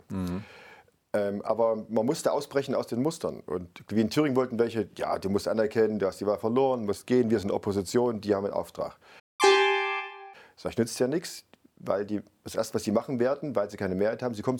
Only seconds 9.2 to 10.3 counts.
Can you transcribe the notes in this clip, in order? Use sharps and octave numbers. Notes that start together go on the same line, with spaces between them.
G4 G#5 A5 C6 D6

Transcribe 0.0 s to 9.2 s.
Mhm. Ähm, aber man musste ausbrechen aus den Mustern. Und wie in Thüringen wollten welche, ja, du musst anerkennen, du hast die Wahl verloren, musst gehen, wir sind Opposition, die haben einen Auftrag.